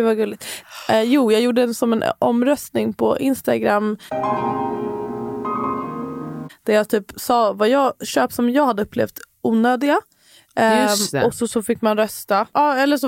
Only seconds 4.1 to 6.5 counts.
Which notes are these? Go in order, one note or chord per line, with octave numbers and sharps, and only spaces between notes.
C2 D#5 G5
G#5 C6
A#2 G#3
G5 A#5
C2
A#2 G#3
C2
A#2 G#3
C2
A#2 G#3 C6 D#6
C#6
F2 C6 D#6
D#3 A#3
F2
D#3 A#3